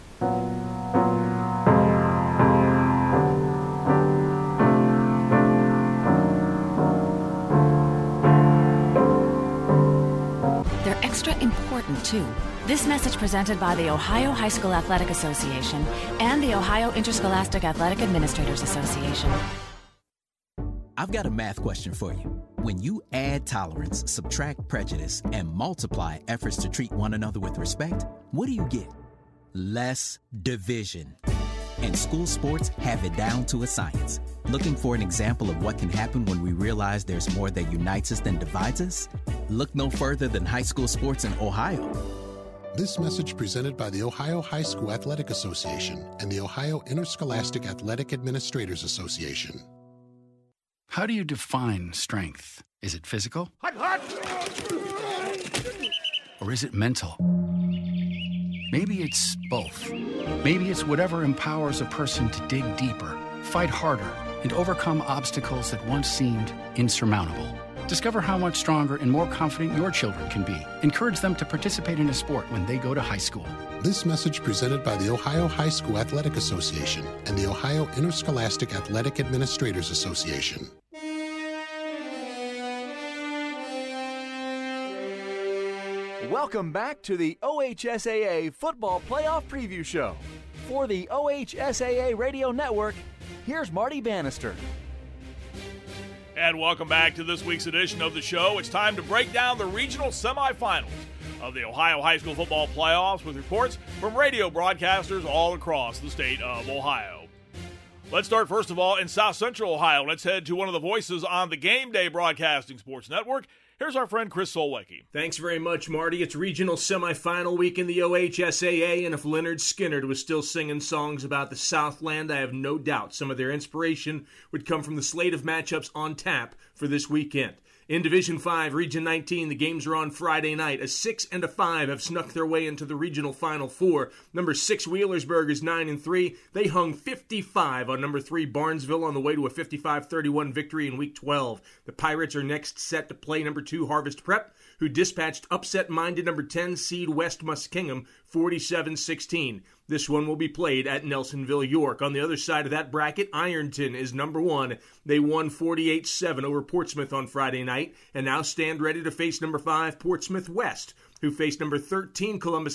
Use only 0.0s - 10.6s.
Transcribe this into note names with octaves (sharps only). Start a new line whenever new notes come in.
A#2 F#3 B3
A#2 F#3 B3
F2 C3 F3 G#3
F2 C3 F3 G#3
D3 F#3 B3 D4 G4
D3 F#3 B3 D4 G4
C3 F3 A3 D4
C3 F3 A3 D4
F#2 D#3 F#3 A#3 D4
F#2 D#3 F#3 A#3 D4
D2 D3 F3 A3
D2 D3 F3 A3
D2 D3 G3 C4
D2 D3 G3 C4
C#3 F#3 A#3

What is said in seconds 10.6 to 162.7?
they're extra important too. This message presented by the Ohio High School Athletic Association and the Ohio Interscholastic Athletic Administrators Association. I've got a math question for you. When you add tolerance, subtract prejudice, and multiply efforts to treat one another with respect, what do you get? Less division. And school sports have it down to a science. Looking for an example of what can happen when we realize there's more that unites us than divides us? Look no further than high school sports in Ohio. This message presented by the Ohio High School Athletic Association and the Ohio Interscholastic Athletic Administrators Association. How do you define strength? Is it physical? Or is it mental? Maybe it's both. Maybe it's whatever empowers a person to dig deeper, fight harder, and overcome obstacles that once seemed insurmountable. Discover how much stronger and more confident your children can be. Encourage them to participate in a sport when they go to high school. This message presented by the Ohio High School Athletic Association and the Ohio Interscholastic Athletic Administrators Association. Welcome back to the OHSAA Football Playoff Preview Show. For the OHSAA Radio Network, here's Marty Bannister. And welcome back to this week's edition of the show. It's time to break down the regional semifinals of the Ohio High School Football Playoffs with reports from radio broadcasters all across the state of Ohio. Let's start first of all in South Central Ohio. Let's head to one of the voices on the Game Day Broadcasting Sports Network. Here's our friend Chris Solwecki. Thanks very much, Marty. It's regional semifinal week in the OHSAA, and if Lynyrd Skynyrd was still singing songs about the Southland, I have no doubt some of their inspiration would come from the slate of matchups on tap for this weekend. In Division 5, Region 19, the games are on Friday night. A 6 and a 5 have snuck their way into the regional final 4. Number 6 Wheelersburg is 9 and 3. They hung 55 on number 3 Barnesville on the way to a 55-31 victory in week 12. The Pirates are next set to play number 2 Harvest Prep, who dispatched upset-minded number 10 seed West Muskingum 47-16. This one will be played at Nelsonville, York. On the other side of that bracket, Ironton is number one. They won 48 7 over Portsmouth on Friday night and now stand ready to face number five, Portsmouth West, who faced number 13, Columbus